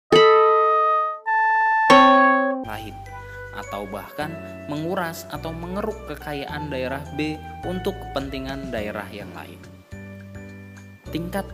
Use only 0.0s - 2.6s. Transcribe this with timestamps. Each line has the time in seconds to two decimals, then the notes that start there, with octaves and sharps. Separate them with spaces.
0.12 A4 D#5 B5
1.27 A5
1.90 C4 C#5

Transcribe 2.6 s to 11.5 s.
lain atau bahkan menguras atau mengeruk kekayaan daerah B untuk kepentingan daerah yang lain. Tingkat